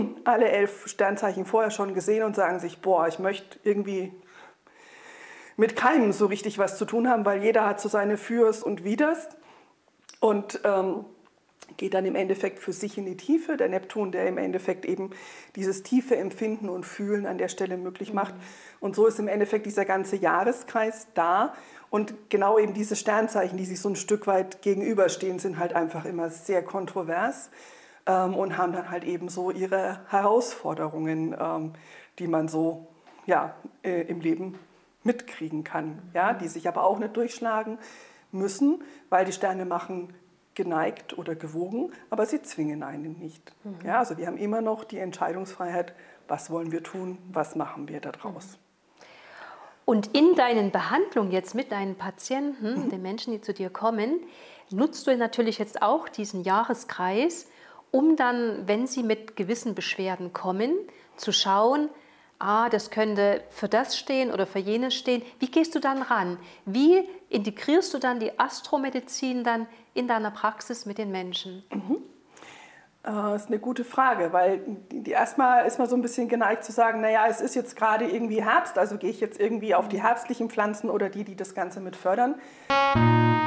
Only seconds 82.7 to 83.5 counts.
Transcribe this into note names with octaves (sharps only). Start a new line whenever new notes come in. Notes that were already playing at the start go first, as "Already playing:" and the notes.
Already playing: C#4
A#2 D#4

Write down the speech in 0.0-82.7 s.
alle elf Sternzeichen vorher schon gesehen und sagen sich, boah, ich möchte irgendwie mit keinem so richtig was zu tun haben, weil jeder hat so seine Fürs und Widers. Und ähm, geht dann im Endeffekt für sich in die Tiefe. Der Neptun, der im Endeffekt eben dieses tiefe Empfinden und Fühlen an der Stelle möglich macht. Mhm. Und so ist im Endeffekt dieser ganze Jahreskreis da. Und genau eben diese Sternzeichen, die sich so ein Stück weit gegenüberstehen, sind halt einfach immer sehr kontrovers ähm, und haben dann halt eben so ihre Herausforderungen, ähm, die man so ja, äh, im Leben mitkriegen kann, ja, die sich aber auch nicht durchschlagen müssen, weil die Sterne machen geneigt oder gewogen, aber sie zwingen einen nicht. Mhm. Ja, also wir haben immer noch die Entscheidungsfreiheit, was wollen wir tun, was machen wir daraus. Mhm. Und in deinen Behandlungen jetzt mit deinen Patienten, mhm. den Menschen, die zu dir kommen, nutzt du natürlich jetzt auch diesen Jahreskreis, um dann, wenn sie mit gewissen Beschwerden kommen, zu schauen, ah, das könnte für das stehen oder für jenes stehen. Wie gehst du dann ran? Wie integrierst du dann die Astromedizin dann in deiner Praxis mit den Menschen? Mhm. Das ist eine gute Frage, weil die, erstmal ist man so ein bisschen geneigt zu sagen, naja, es ist jetzt gerade irgendwie Herbst, also gehe ich jetzt irgendwie auf die herbstlichen Pflanzen oder die, die das Ganze mit fördern.